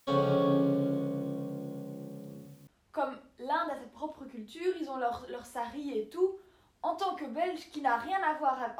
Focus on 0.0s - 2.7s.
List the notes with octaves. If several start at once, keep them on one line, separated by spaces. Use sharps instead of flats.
C#2 D3 F3 C#4 C#5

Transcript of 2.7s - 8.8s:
comme l'Inde a sa propre culture, ils ont leur, leur sari et tout. En tant que Belge qui n'a rien à voir